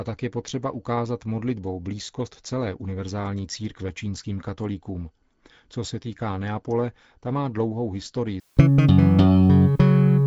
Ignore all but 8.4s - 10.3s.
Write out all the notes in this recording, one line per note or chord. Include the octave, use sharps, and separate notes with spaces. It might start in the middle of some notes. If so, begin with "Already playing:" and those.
C#3 E3
D#3
F#2
E3
F#2
C#3
C#3 F#3